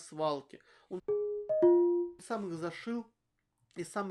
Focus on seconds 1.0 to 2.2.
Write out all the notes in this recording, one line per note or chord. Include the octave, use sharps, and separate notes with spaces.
G#4
D#5
F4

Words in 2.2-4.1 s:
сам их зашил и сам